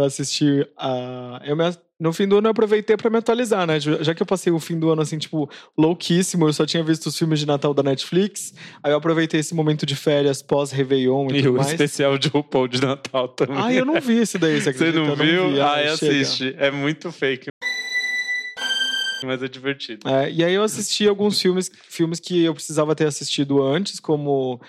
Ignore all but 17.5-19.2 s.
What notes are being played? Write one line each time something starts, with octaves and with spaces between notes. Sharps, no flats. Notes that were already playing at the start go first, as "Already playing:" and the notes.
B6
G6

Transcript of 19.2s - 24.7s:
mas é divertido. É, e aí eu assisti alguns filmes, filmes que eu precisava ter assistido antes, como